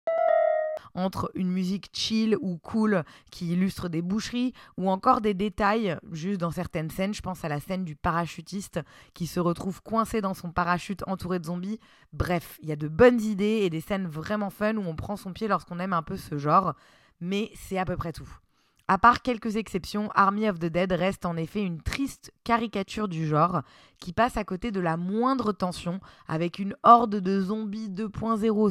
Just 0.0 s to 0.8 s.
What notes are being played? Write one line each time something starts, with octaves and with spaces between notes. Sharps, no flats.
E5
F5
D#5